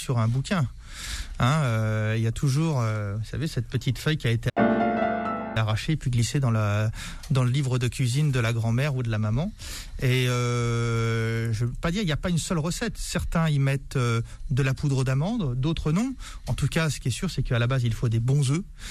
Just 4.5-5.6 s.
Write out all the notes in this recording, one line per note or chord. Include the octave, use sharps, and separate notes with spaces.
C2 A#2 A3 D4 F5
F5
E5
F5
E6